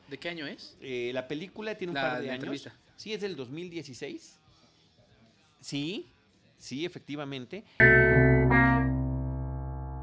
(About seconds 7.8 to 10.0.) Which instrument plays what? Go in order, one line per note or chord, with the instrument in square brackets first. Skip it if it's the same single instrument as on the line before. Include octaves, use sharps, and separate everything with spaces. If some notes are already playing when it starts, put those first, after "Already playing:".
Already playing: [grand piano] C2 B2 F#3 [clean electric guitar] A3
[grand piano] C2
[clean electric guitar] A#3 [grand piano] C4